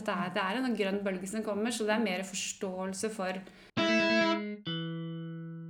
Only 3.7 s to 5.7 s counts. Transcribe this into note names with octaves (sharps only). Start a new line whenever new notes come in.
G#3 E4
A3
G#3
A3
G#3
E3